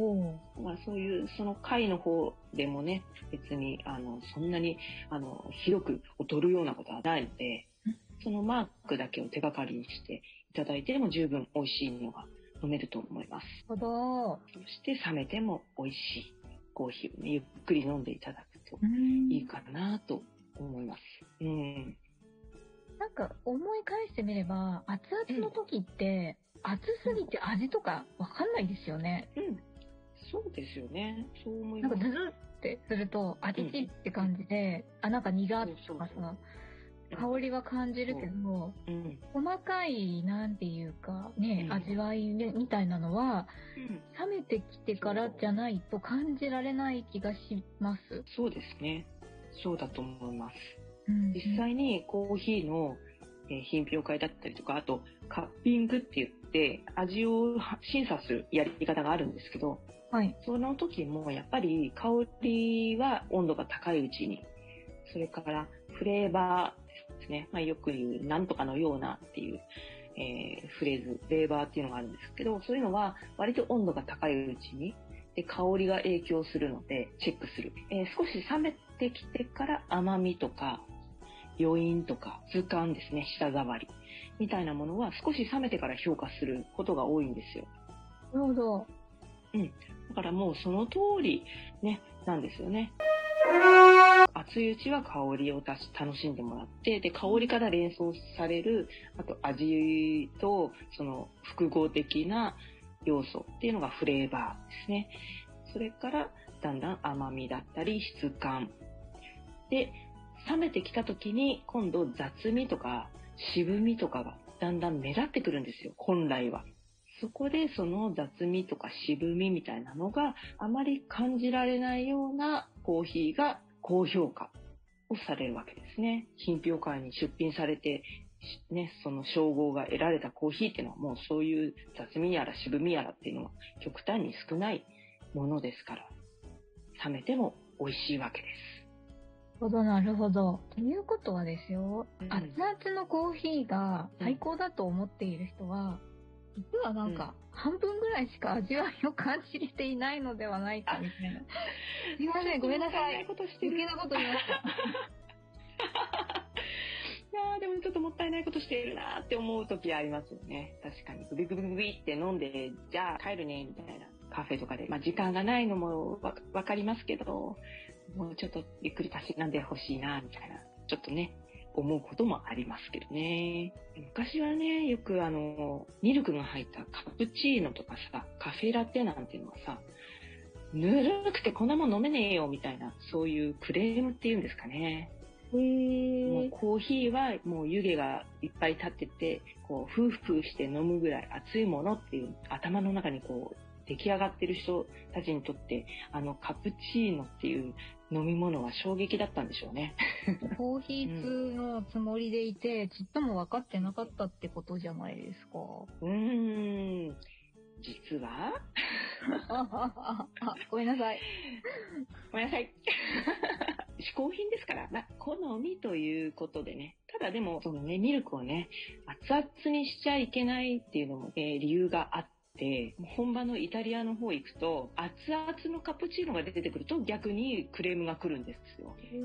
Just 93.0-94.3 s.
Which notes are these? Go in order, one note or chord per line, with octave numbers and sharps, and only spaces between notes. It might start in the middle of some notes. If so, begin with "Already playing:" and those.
Already playing: D#5
D#5
C5
D#4
F4
F#4